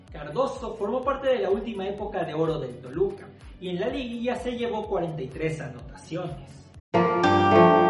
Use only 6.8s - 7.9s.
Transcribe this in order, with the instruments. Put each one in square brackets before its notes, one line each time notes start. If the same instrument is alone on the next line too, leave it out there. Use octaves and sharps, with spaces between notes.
[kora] F3 A#3 F4
[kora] G2 [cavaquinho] G4
[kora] F3 A3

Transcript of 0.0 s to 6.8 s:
Cardoso formó parte de la última época de oro del Toluca y en la liguilla se llevó 43 anotaciones.